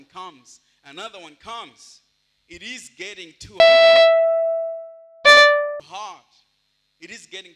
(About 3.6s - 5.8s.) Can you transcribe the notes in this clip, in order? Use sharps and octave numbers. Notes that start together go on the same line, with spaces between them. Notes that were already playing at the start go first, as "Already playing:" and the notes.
Already playing: E5
D5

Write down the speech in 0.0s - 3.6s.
comes, another one comes. It is getting too